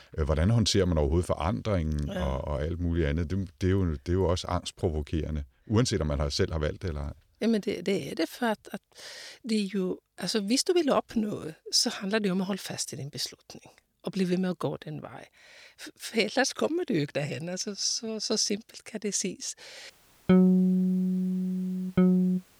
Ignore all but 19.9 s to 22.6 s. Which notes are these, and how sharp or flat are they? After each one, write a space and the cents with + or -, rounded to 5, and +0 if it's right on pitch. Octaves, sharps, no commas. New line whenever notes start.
F#3 -5
F#3 -20